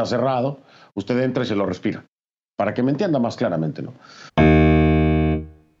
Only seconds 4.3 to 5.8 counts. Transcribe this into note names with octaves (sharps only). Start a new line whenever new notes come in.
D#2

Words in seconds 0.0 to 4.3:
cerrado, usted entra y se lo respira. Para que me entienda más claramente, ¿no?